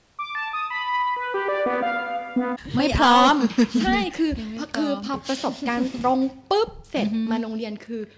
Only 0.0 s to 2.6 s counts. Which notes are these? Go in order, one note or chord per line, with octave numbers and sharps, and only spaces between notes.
D6
A5
D#6
B5
B4
G4
D5
B3
F5
B3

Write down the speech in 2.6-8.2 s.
ไม่พร้อมใช่คือยังไม่พอคือพร้อมพอประสบการณ์ตรงปุ๊บ เสร็จมาโรงเรียนคือ